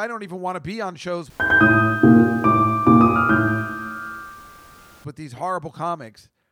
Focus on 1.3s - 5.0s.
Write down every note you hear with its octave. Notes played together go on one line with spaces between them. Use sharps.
G6
G6
A2 D#6
A#2
A2 D6
A#2 D6
D#6
F6
A2 G6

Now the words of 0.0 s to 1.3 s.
I don't even want to be on shows